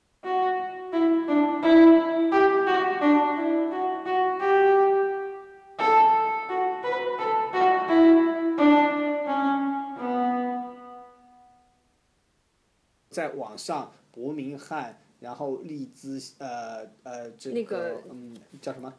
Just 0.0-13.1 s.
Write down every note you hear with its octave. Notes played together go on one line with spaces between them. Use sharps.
F#4
E4
D4
E4
G4
F#4
D4
E4
F#4
F#4
G4
A4
F#4
B4
A4
F#4
E4
D4
C#4
B3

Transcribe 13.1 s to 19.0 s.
再往上伯明翰。然后利兹，呃呃，这那个嗯叫什么？